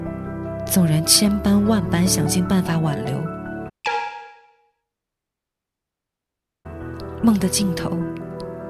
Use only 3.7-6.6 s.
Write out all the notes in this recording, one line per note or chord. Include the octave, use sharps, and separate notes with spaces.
A#4 G#5 D7